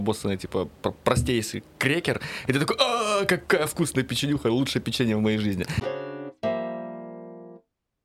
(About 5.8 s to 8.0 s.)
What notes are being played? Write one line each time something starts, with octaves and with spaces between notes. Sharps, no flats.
C#3 D4 F#4 G4 C5 C#5
F3 G3 A#3 C5 E5